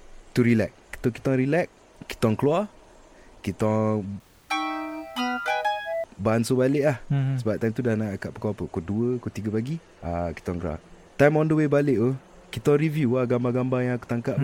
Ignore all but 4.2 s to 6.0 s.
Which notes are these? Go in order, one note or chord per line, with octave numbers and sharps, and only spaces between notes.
D#4 E5 G5 C#6
B3 B5 D#6 F6
B4 D#5 G5 G#5
G#5
E5